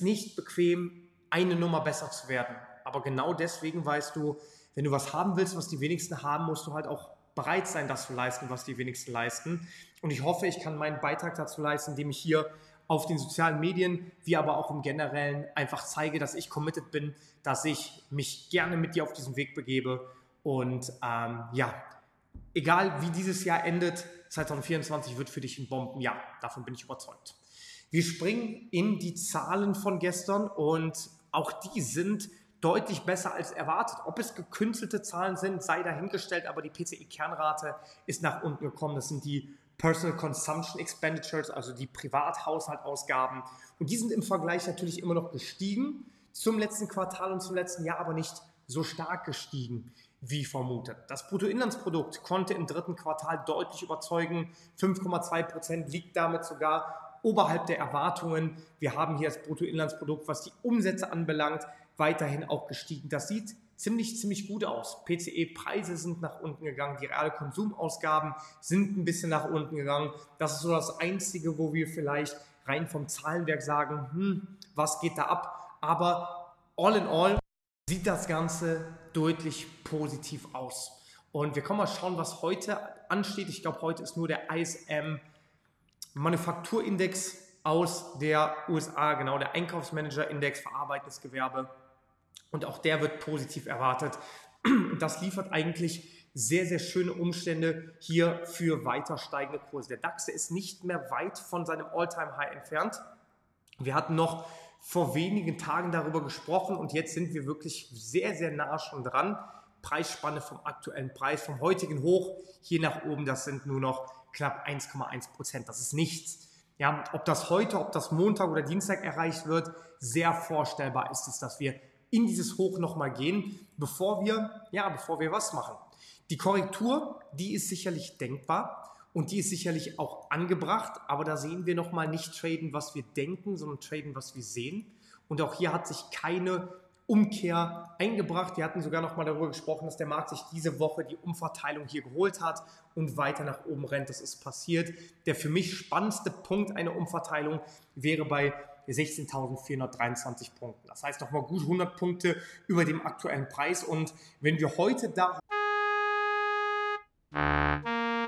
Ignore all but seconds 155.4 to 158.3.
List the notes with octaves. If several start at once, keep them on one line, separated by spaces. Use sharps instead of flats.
G#4
D2
A#3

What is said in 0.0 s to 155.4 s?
nicht bequem, eine Nummer besser zu werden. Aber genau deswegen weißt du, wenn du was haben willst, was die wenigsten haben, musst du halt auch bereit sein, das zu leisten, was die wenigsten leisten. Und ich hoffe, ich kann meinen Beitrag dazu leisten, indem ich hier auf den sozialen Medien, wie aber auch im Generellen einfach zeige, dass ich committed bin, dass ich mich gerne mit dir auf diesen Weg begebe. Und ähm, ja, egal wie dieses Jahr endet, 2024 wird für dich ein Bombenjahr. Davon bin ich überzeugt. Wir springen in die Zahlen von gestern und auch die sind deutlich besser als erwartet. Ob es gekünstelte Zahlen sind, sei dahingestellt, aber die PCI-Kernrate ist nach unten gekommen. Das sind die Personal Consumption Expenditures, also die Privathaushaltausgaben. Und die sind im Vergleich natürlich immer noch gestiegen zum letzten Quartal und zum letzten Jahr, aber nicht so stark gestiegen wie vermutet. Das Bruttoinlandsprodukt konnte im dritten Quartal deutlich überzeugen. 5,2 Prozent liegt damit sogar oberhalb der Erwartungen. Wir haben hier das Bruttoinlandsprodukt, was die Umsätze anbelangt, weiterhin auch gestiegen. Das sieht ziemlich, ziemlich gut aus. PCE-Preise sind nach unten gegangen, die reale Konsumausgaben sind ein bisschen nach unten gegangen. Das ist so das Einzige, wo wir vielleicht rein vom Zahlenwerk sagen, hm, was geht da ab? Aber all in all sieht das Ganze deutlich positiv aus. Und wir kommen mal schauen, was heute ansteht. Ich glaube, heute ist nur der ISM Manufakturindex aus der USA, genau der Einkaufsmanager-Index, verarbeitendes Gewerbe und auch der wird positiv erwartet. Das liefert eigentlich sehr, sehr schöne Umstände hier für weiter steigende Kurse. Der DAX ist nicht mehr weit von seinem All-Time-High entfernt. Wir hatten noch vor wenigen Tagen darüber gesprochen und jetzt sind wir wirklich sehr, sehr nah schon dran. Preisspanne vom aktuellen Preis, vom heutigen Hoch hier nach oben, das sind nur noch knapp 1,1 Prozent. Das ist nichts. Ja, ob das heute, ob das Montag oder Dienstag erreicht wird, sehr vorstellbar ist es, dass wir in dieses Hoch nochmal gehen, bevor wir, ja, bevor wir was machen. Die Korrektur, die ist sicherlich denkbar und die ist sicherlich auch angebracht, aber da sehen wir nochmal nicht traden, was wir denken, sondern traden, was wir sehen. Und auch hier hat sich keine Umkehr eingebracht. Wir hatten sogar noch mal darüber gesprochen, dass der Markt sich diese Woche die Umverteilung hier geholt hat und weiter nach oben rennt. Das ist passiert. Der für mich spannendste Punkt einer Umverteilung wäre bei 16.423 Punkten. Das heißt nochmal gut 100 Punkte über dem aktuellen Preis. Und wenn wir heute da